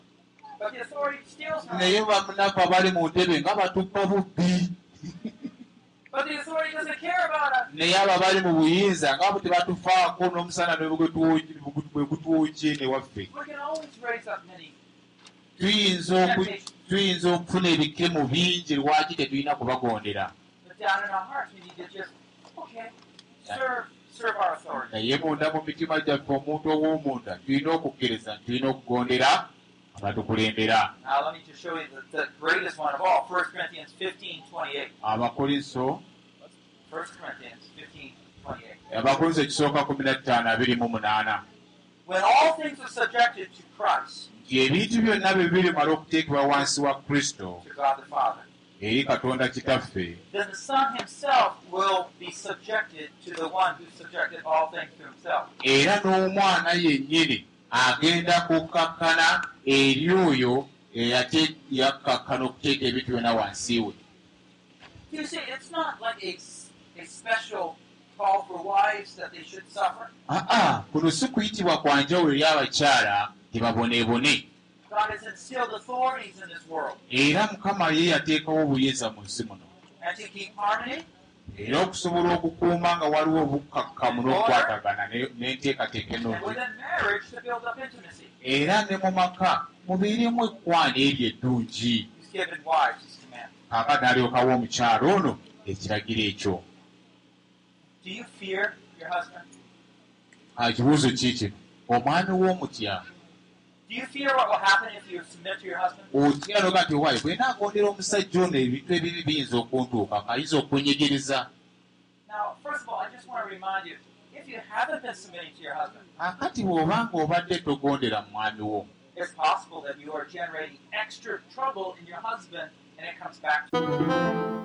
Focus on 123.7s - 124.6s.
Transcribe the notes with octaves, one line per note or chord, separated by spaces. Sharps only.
E3 B3
D3
B3
E3
F3 C4
A3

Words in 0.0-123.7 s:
But the authority steals from us. naye bamunaku abali mu ntebe nga batuppa bubbi But the authority doesn't care about us. naye abo abali mu buyinza ngaabo tebatufaako n'omusana bwe gutwo- bwe gutwokye ne waffe We can always raise up many. tuyinza oku- tuyinza okufuna ebikemu bingi lwaki tetulina kubagondera down in our hearts, we need to just, okay, serve, naye munda mu mitima gyaffe omuntu ow'omunda tulina okukkiriza tulina okugondera abatukulembera Now, let me just show you the, the greatest one of all 1 Corinthians 15 28. abakolinso 1 Corinthians 15 28. abakolinso ekisooka kumi na ttaano abiri mu munaana. When all things are subjected to Christ, nti ebintu byonna bye birimala okuteekebwa wansi wa kristo eri katonda kitaffe era n'omwana yennyini agenda kukkakkana eri oyo eyate- yakkakkana okuteeka ebintu byonna wansi we. Aa kuno si kuyitibwa kwa njawulo eri abakyala tebaboneebone God has instilled authorities in this world. era mukama ye yateekawo obuyinza mu nsi muno era okusobola okukuuma nga waliwo obukakkamu n'okukwatagana ne- n'enteekateeka ennungi era ne mu maka mubeeremu ekwana eryo eddungi kaaka n'alyokawo omukyalo ono ekiragiro ekyo ekibuuzo kiikino omwami w'omutya otya noga nti owaayi bwe naagondera omusajja ono ebintu ebibi biyinza okuntuuka ayinza okunyigiriza Now, first of all, I just want to remind you if you haven't been submitting to your husband, akati bw'obanga obadde togondera mwami wo it's possible that you are generating extra trouble in your husband and it comes back